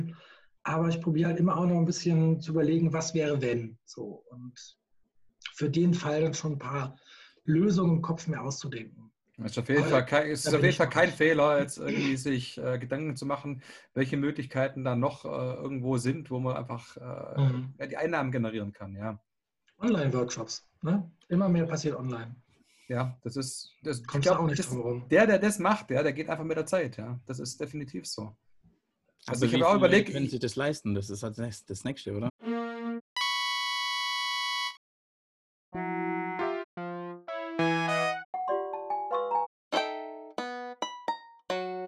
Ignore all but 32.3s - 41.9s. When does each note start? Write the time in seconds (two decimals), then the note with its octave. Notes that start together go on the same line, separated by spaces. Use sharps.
32.44 A#3
33.17 B5 C#6
35.75 F3 F#3 E4 F#4
36.39 F4 G4 E5
36.77 F3
37.28 E4 C#5
37.59 E3 G#5
37.88 D#5 F#5
38.34 F#5
38.48 F4 G4 D5 C6
38.73 A5
38.90 G#5
39.11 B4 F5 C6 C#6 E6
39.31 G#5 A#5
39.72 D#4 A4 C5 E5 G5
40.38 B3
40.82 B5
41.08 A#5
41.50 F#3 F#4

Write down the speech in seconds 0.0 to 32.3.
Aber ich probiere halt immer auch noch ein bisschen zu überlegen, was wäre, wenn. So. Und für den Fall dann schon ein paar Lösungen im Kopf mehr auszudenken. Es ist auf jeden, Fall kein, ist auf jeden Fall kein Fehler, jetzt irgendwie sich äh, Gedanken zu machen, welche Möglichkeiten da noch äh, irgendwo sind, wo man einfach äh, mhm. ja, die Einnahmen generieren kann. Ja. Online-Workshops. Ne? Immer mehr passiert online. Ja, das ist. Das, Kommst glaub, auch nicht das, drum Der, der das macht, ja, der geht einfach mit der Zeit. Ja, das ist definitiv so. Also, ich habe auch überlegt. Können Sie das leisten? Das ist halt das Nächste, oder?